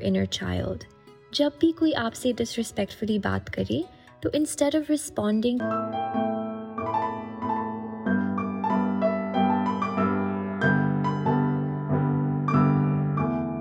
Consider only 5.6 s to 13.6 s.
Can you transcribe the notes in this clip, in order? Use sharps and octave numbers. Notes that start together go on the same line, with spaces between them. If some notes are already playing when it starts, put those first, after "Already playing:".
Already playing: A2 A3 G6
E6
G5
A2 A3 G5
A2 A3 D6
B5
A5
B5
A2 A3 B5
A5
B5
G2 G3 B3 G6
D6
A5
G2 G3 B3 B5
E5
G2 G3 B3 G5
A5
B5
D6
G2 G3 B3 E6
G2 D3 G3 B3 G6
B5
G2 D3 G3 B3 A5
G2 D3 G3 B3
D6
G2 D3 G3 B3 E6
E2 E3 A3 D6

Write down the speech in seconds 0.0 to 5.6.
inner child. जब भी कोई आपसे डिसरिस्पेक्टफुली बात करे तो instead of responding